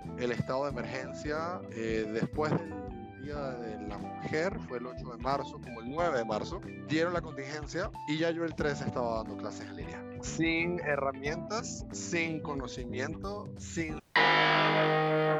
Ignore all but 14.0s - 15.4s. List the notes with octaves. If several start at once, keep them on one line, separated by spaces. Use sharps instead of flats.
D#3 B5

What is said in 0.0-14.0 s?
el estado de emergencia eh, después del Día de la Mujer, fue el 8 de marzo, como el 9 de marzo, dieron la contingencia y ya yo el 13 estaba dando clases en línea sin herramientas, sin conocimiento, sin